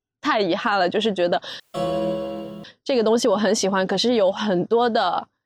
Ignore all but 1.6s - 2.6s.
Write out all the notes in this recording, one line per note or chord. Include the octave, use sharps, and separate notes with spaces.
C#2 E3 F4 C#5 E5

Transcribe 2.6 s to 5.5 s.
这个东西我很喜欢，可是有很多的